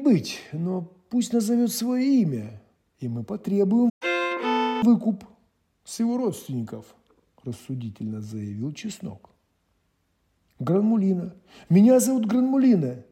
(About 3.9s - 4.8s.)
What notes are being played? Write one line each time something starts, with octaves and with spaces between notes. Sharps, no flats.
F4 C5
B3 A4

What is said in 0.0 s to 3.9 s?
быть, но пусть назовет свое имя, и мы потребуем